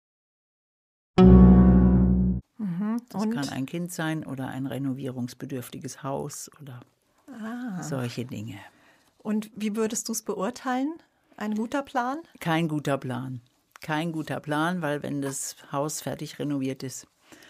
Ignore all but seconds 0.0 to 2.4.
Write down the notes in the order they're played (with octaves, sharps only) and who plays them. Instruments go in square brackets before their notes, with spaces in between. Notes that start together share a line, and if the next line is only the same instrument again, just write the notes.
[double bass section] C2 B2 [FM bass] F#3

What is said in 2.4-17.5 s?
Mhm. Das kann ein Kind sein oder ein renovierungsbedürftiges Haus oder ah. solche Dinge. Und wie würdest du es beurteilen? Ein guter Plan? Kein guter Plan. Kein guter Plan, weil wenn das Haus fertig renoviert ist,